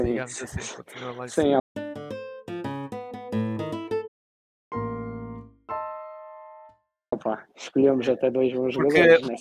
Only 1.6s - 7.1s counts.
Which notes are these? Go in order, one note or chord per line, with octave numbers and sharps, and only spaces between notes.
D4
D3
C5
F3
C#3
B3
B3
A2
D#3
E4
A4
A1 A#3 A#4 C6
D#5 A5 C6 E6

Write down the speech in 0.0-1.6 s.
digamos assim. Continua lá em sim, cima.